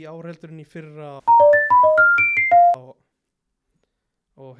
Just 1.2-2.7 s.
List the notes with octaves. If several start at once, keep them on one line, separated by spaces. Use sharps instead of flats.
A#5
D5
A6
B5
D#5
F6
D7
C7
F5